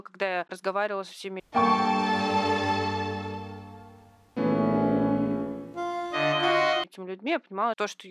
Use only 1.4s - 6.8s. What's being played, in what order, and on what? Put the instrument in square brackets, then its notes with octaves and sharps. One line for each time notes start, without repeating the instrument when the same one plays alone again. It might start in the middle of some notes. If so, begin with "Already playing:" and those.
[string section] G2 A4 A5 [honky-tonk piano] A#3 G5 C#6
[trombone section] A#1 C#4 [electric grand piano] E3 A3 B3
[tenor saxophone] F4
[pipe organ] D3 D#5
[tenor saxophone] F4 [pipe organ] F#4 D#5